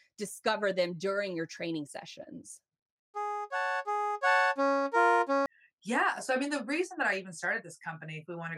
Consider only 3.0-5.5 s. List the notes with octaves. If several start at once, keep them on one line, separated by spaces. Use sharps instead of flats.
G#4
C#5 F#5 A5
G#4
C#5 F#5 A5
C#4
F4 A#4
C#4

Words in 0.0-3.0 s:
discover them during your training sessions?